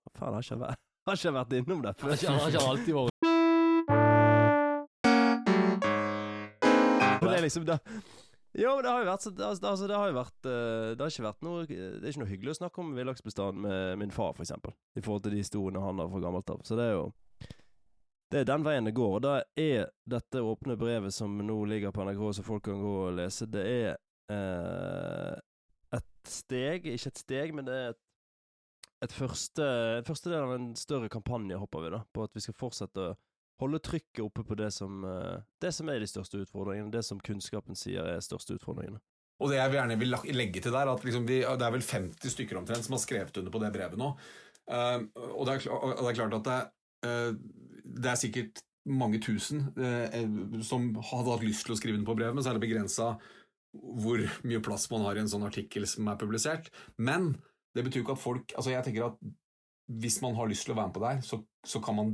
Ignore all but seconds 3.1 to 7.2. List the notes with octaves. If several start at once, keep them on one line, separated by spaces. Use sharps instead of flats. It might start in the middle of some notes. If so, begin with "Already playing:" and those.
E4
A2 D4
A#3 C#4 F#5
F#3 G3 A3
G#2 C#5
A#3 C4 D4 D#4 G#4 B4
G#2 C3 G5 D#7